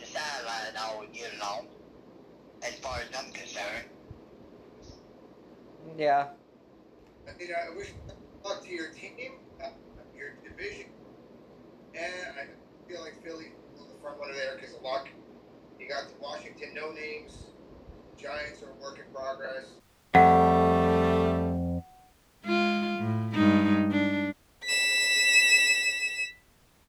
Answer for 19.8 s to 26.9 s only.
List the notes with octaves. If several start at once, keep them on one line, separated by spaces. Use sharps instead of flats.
F2 G3 A3 F#5
G#3 F4
A2
G2 G#3 D#4
D4
B6 E7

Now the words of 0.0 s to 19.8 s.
sideline all year long, as far as I'm concerned. Yeah. I mean, I wish luck to your team, uh, your division, and I feel like Philly on the front runner there because of luck. You got the Washington no names. Giants are a work in progress.